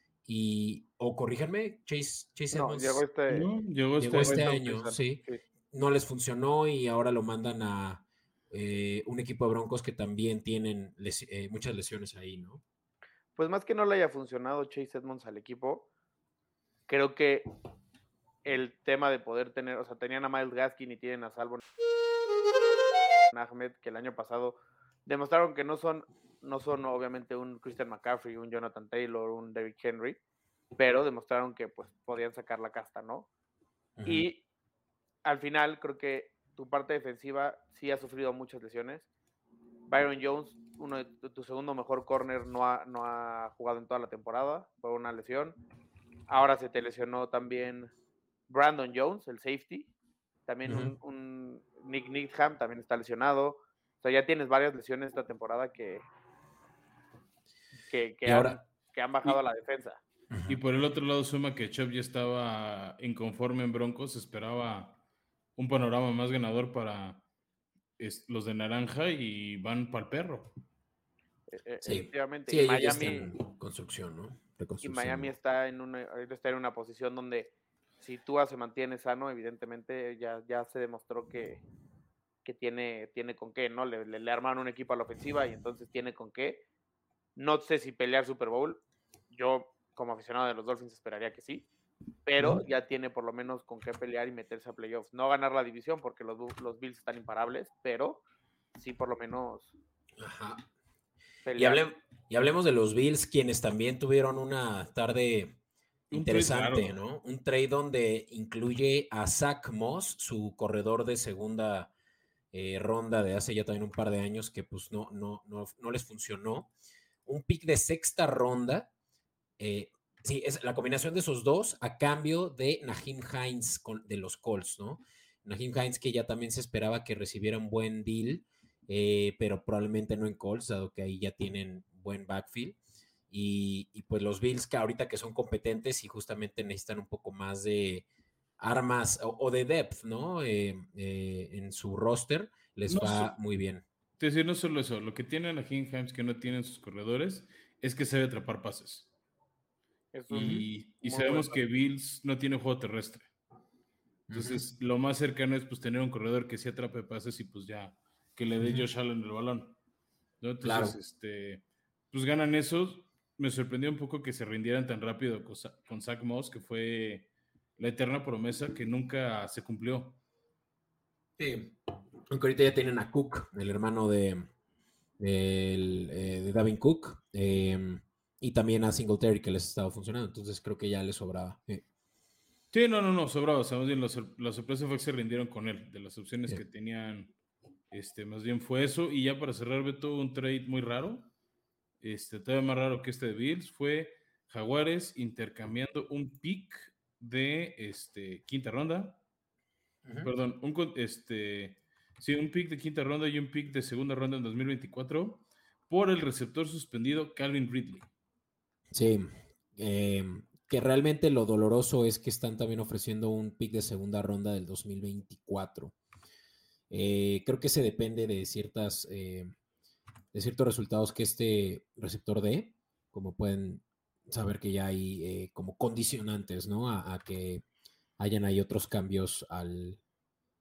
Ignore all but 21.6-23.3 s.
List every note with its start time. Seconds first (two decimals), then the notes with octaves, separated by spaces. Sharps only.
21.79 A#4
22.27 G#4
22.44 G#4
22.53 C5
22.60 A#4
22.76 C5
22.93 F#5
23.09 F5